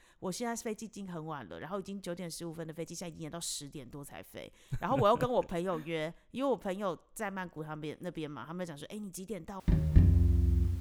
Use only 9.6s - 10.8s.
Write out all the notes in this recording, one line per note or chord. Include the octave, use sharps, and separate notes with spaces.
D#2 D#3
C2 F2